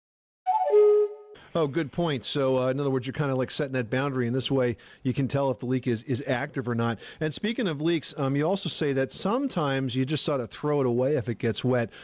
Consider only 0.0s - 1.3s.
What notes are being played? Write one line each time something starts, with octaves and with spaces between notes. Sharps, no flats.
F#5
A5
F#5
D5
G#4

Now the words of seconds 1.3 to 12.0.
Oh, good point. So, uh, in other words, you're kind of like setting that boundary, and this way you can tell if the leak is, is active or not. And speaking of leaks, um, you also say that sometimes you just sort of throw it away if it gets wet.